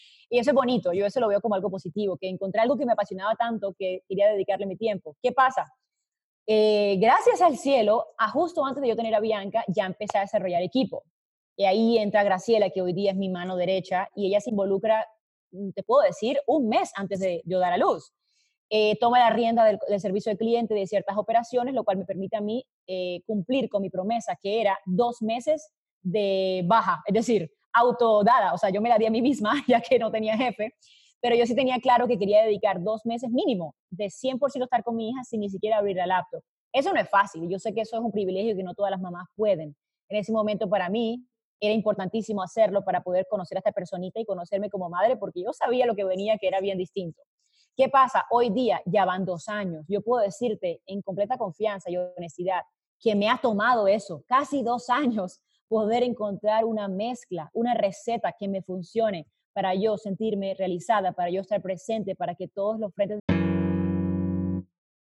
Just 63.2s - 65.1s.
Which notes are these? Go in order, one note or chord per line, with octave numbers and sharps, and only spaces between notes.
F#2 E3